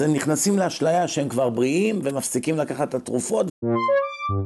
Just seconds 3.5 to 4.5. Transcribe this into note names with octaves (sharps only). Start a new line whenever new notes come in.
A#2
C6
C#5
D6
G2